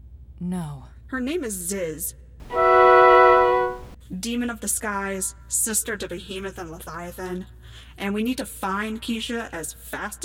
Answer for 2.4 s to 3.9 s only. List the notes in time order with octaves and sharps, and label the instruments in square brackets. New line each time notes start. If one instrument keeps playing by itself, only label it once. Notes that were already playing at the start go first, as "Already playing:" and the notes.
[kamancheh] F#4 B4 [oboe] E5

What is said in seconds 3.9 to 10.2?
demon of the skies, sister to Behemoth and Leviathan, and we need to find Keisha as fast